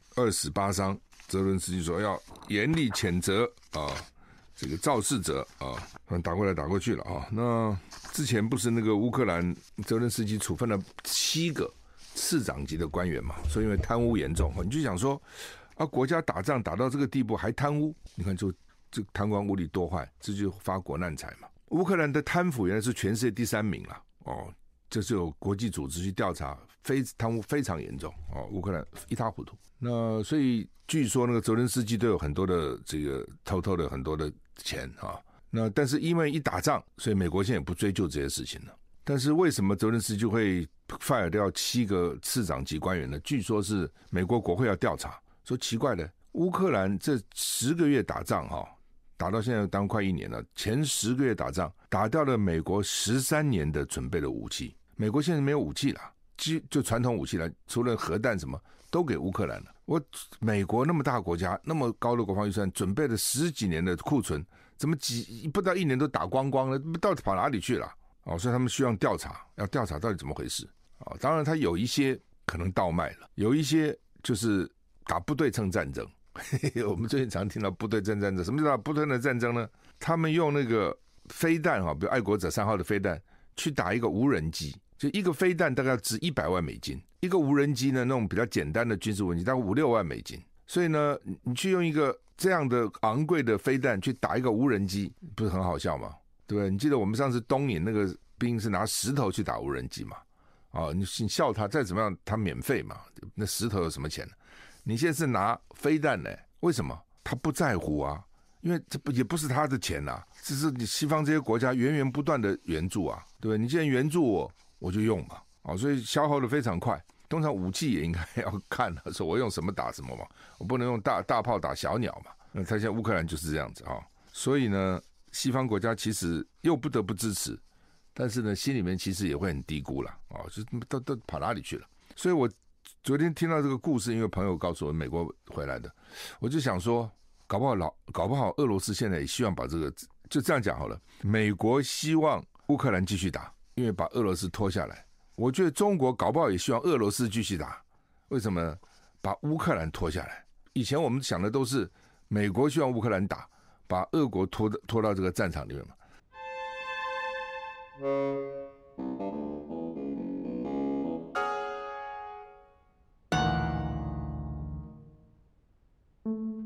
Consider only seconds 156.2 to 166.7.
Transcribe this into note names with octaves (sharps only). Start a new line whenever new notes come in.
C5 A5
C#3
C2
G2
D2
E2
C#2
F#1
B1
C#2
E2
G#4 A#4 C#5 F#5 D#6 F6
A1 D2 A#2 D#3 E3 F#5
A3